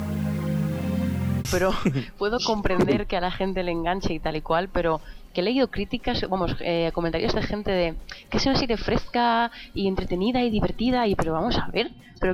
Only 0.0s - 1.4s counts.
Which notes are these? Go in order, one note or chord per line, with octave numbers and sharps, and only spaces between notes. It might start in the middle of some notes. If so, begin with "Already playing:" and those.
Already playing: F2 D#3 G#3
C5
F2 C3 G3 A#3 C5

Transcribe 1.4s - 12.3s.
pero puedo comprender que a la gente le enganche y tal y cual, pero que he leído críticas, vamos, eh, comentarios de gente de que es una serie fresca y entretenida y divertida, y pero vamos a ver, pero